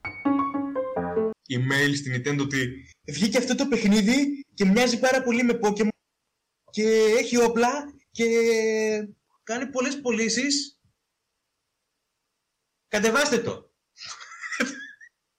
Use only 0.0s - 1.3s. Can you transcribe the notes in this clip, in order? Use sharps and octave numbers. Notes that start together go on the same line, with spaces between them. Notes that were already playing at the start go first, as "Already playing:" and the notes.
C#7
C#4
C#6
C#4
C5
F2
A3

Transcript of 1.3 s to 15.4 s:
email στην Nintendo ότι βγήκε αυτό το παιχνίδι και μοιάζει πάρα πολύ με Pokemon και έχει όπλα και κάνει πολλές πωλήσεις. Κατεβάστε το.